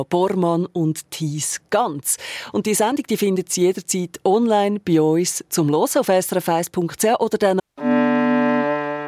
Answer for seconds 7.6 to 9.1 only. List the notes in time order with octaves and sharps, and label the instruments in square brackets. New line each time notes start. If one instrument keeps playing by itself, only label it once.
[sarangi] D3 [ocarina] B3